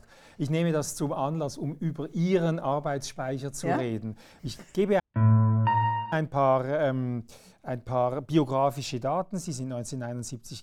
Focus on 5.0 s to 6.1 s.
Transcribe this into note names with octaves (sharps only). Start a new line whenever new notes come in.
A2
A#5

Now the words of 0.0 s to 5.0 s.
Ja. Ich nehme das zum Anlass, um über Ihren Arbeitsspeicher zu ja. reden. Ich gebe